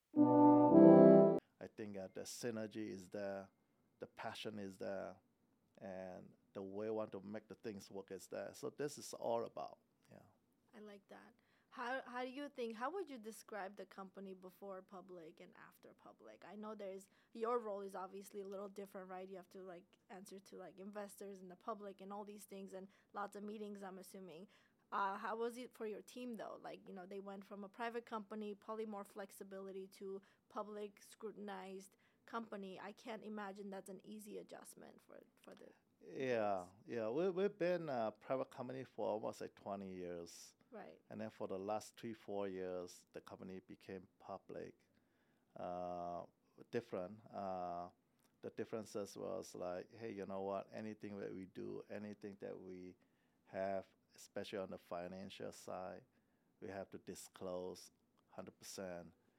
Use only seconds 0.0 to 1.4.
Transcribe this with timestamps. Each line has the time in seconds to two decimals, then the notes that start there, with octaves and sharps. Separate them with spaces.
0.16 B2 B3 D4
0.70 F2 E3 G3 C4 E4